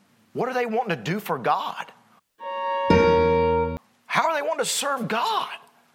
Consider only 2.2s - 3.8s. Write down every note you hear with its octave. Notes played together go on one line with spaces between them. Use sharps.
C#5 A#5
E2 A#4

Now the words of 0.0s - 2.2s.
What are they wanting to do for God?